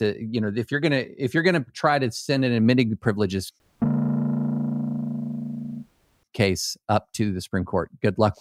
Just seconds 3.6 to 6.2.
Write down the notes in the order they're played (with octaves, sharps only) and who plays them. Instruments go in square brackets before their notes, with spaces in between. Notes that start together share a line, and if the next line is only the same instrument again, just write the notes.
[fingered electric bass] D3 G#3 A#3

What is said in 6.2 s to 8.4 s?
case up to the Supreme Court, good luck